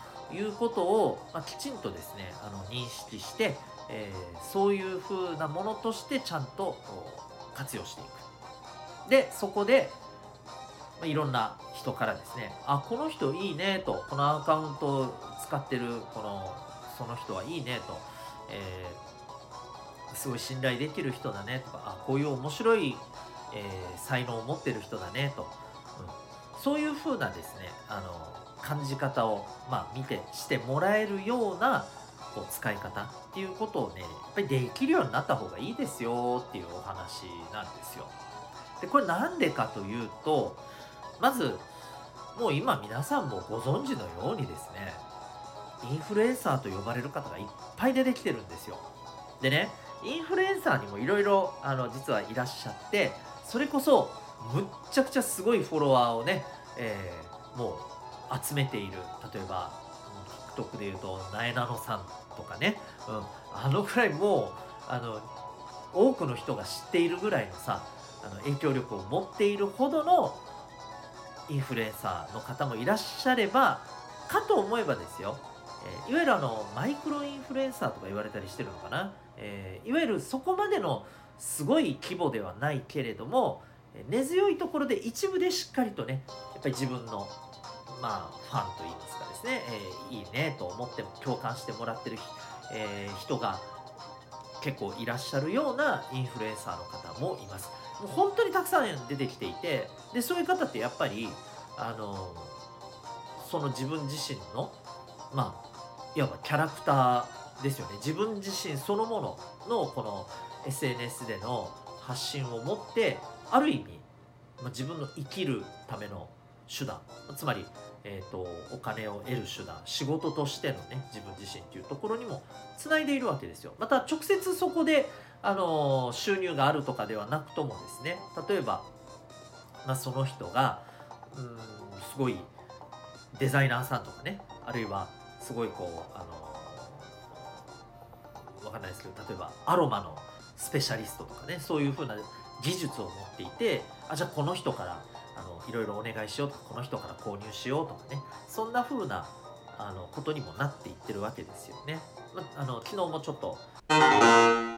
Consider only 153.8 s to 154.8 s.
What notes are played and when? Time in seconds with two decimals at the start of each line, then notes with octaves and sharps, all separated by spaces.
153.90 D#3
154.00 C3
154.10 G#2
154.20 A#2